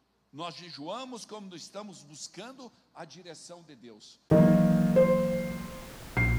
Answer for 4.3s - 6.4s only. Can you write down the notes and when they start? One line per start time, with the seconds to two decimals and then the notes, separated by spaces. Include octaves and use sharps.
4.31 D#3 E3 F#3 A#3
4.96 C5
6.17 A#1 C7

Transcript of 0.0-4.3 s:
Nós jejuamos quando estamos buscando a direção de Deus.